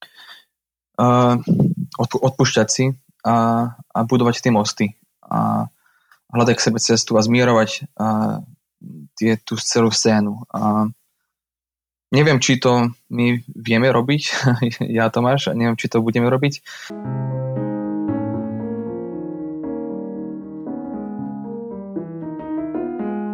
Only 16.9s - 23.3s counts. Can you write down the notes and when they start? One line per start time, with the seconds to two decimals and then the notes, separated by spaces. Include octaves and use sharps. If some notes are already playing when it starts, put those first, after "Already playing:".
Already playing: G#3 E4
17.04 C3
17.31 C4
17.56 G#3 D#4
17.82 D#3
18.08 A2 C#4
18.34 A2
18.60 A#3
18.87 F3
19.11 D#3
19.38 D#3
19.63 A#3 C#4
19.89 G3
20.15 D#3
20.41 D#3
20.67 B3 C#4
20.84 C#4
20.93 G#3
21.18 C#3
21.44 A#3
21.71 G3
21.96 E3
22.22 D#3 D#4
22.39 D#4
22.48 D#3
22.57 E4
22.74 B3 F4
22.99 G#3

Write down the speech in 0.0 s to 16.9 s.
a, odpúšťať si a, a budovať tie mosty a hľadať k sebe cestu a zmierovať a, tie, tú celú scénu. A, neviem, či to my vieme robiť, ja Tomáš, neviem, či to budeme robiť,